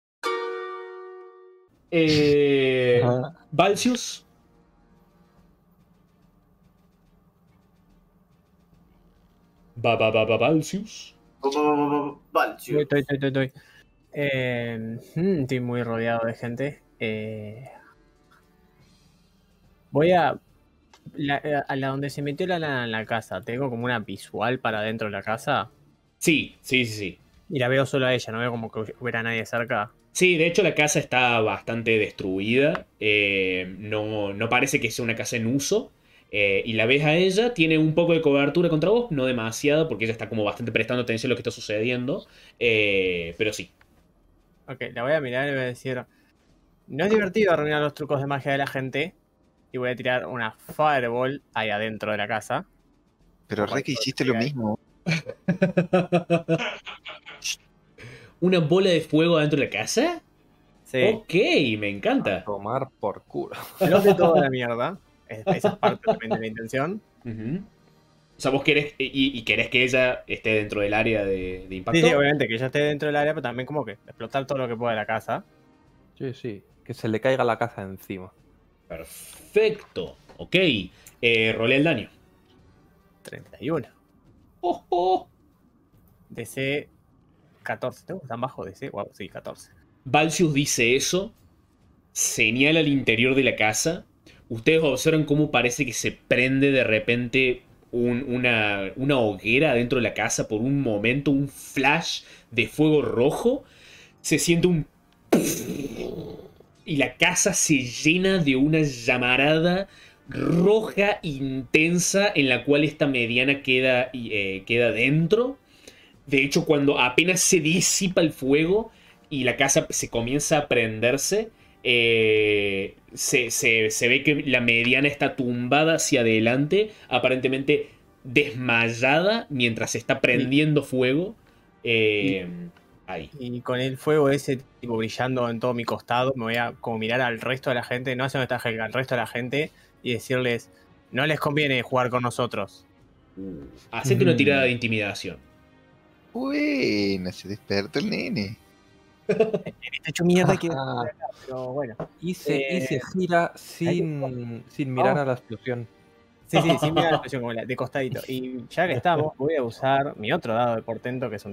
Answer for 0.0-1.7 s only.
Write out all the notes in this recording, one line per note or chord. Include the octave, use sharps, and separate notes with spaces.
F#4 A#4 D6 F6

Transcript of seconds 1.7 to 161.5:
Eh. Valsius. Va, va, va, va, Valsius. Valcio. Estoy, estoy, estoy, estoy. Eh, mm, estoy muy rodeado de gente. Eh, voy a. la- a la donde se metió la lana en la casa. Tengo como una visual para dentro de la casa. Sí, sí, sí, sí. Y la veo solo a ella, no veo como que hubiera nadie cerca. Sí, de hecho la casa está bastante destruida. eh, no, no parece que sea una casa en uso. eh, y la ves a ella, tiene un poco de cobertura contra vos, no demasiado, porque ella está como bastante prestando atención a lo que está sucediendo. eh, pero sí. Ok, la voy a mirar y voy a decir. No es divertido arruinar los trucos de magia de la gente. Y voy a tirar una fireball ahí adentro de la casa. Pero re que hiciste lo mismo. ¿Una bola de fuego dentro de la casa? Sí. Ok, me encanta. Tomar por culo. No sé toda la mierda. Es- Esa es parte también de la intención. O sea, vos querés, y, y querés que ella esté dentro del área de, de impacto. Sí, sí, obviamente que ella esté dentro del área, pero también como que explotar todo lo que pueda de la casa. Sí, sí. Que se le caiga la casa encima. Perfecto. Ok. Eh, rolé el daño. 31. Oh. DC 14. ¿Tengo tan bajo DC? Wow, sí, 14. Valsius dice eso. Señala al interior de la casa. Ustedes observan cómo parece que se prende de repente un- una, una hoguera dentro de la casa por un momento, un flash de fuego rojo. Se siente un... Y la casa se llena de una llamarada roja intensa en la cual esta mediana queda, eh, queda dentro. De hecho, cuando apenas se disipa el fuego y la casa se comienza a prenderse, Eh, se, se- se ve que la mediana está tumbada hacia adelante, aparentemente desmayada mientras está prendiendo fuego. Eh, ahí. Y con el fuego ese tipo brillando en todo mi costado, me voy a como mirar al resto de la gente, no hacia donde está Helga, al resto de la gente y decirles, no les conviene jugar con nosotros. Hacete una Mm. tirada de intimidación. Buena, se despertó el nene. Está hecho mierda que... Pero bueno. y, se, y se gira sin, sin mirar a la explosión. Sí, sí, sí, mira la expresión como la, de costadito. Y ya que estamos, voy a usar mi otro dado de portento, que es un